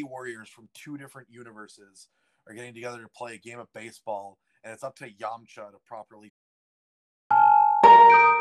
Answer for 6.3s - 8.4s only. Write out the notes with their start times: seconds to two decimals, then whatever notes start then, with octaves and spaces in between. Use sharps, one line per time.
7.31 G#5 A5 F6
7.83 A#4
8.10 D#6 G6 D7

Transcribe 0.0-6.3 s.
warriors from two different universes are getting together to play a game of baseball and it's up to Yamcha to properly